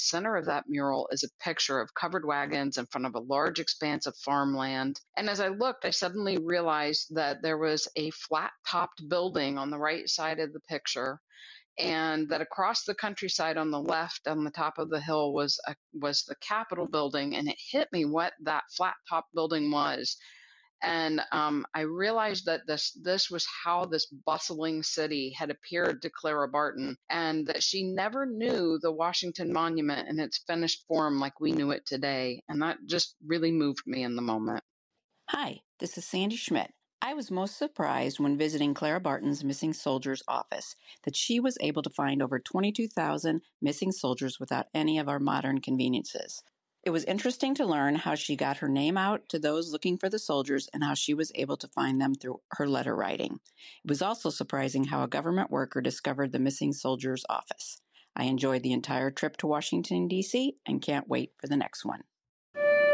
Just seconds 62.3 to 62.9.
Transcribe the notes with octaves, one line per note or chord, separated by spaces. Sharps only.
D5